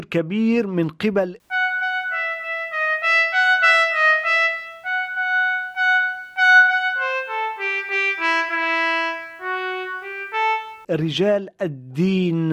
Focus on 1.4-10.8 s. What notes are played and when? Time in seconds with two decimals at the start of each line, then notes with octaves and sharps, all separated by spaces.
1.51 F#5
1.81 F#5
2.12 E5
2.41 E5
2.72 D#5
3.03 E5
3.33 F#5
3.63 E5
3.94 D#5
4.24 E5
4.85 F#5
5.16 F#5
5.77 F#5
6.38 F#5
6.68 F#5
6.98 C5
7.28 A4
7.59 G4
7.90 G4
8.20 E4
8.50 E4
9.42 F#4
10.02 G4
10.33 A4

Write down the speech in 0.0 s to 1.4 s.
كبير من قبل